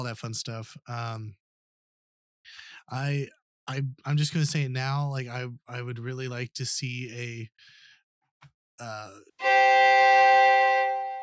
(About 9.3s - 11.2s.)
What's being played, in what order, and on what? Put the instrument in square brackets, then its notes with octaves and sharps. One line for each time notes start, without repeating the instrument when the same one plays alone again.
[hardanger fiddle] G4 C5